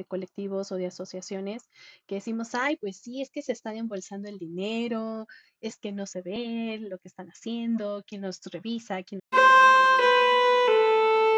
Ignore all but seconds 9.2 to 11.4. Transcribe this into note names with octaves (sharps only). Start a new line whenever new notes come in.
C5
B4
A4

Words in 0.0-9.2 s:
colectivos o de asociaciones, que decimos, ay, pues sí, es que se están embolsando el dinero, es que no se ve lo que están haciendo, quién nos revisa, quién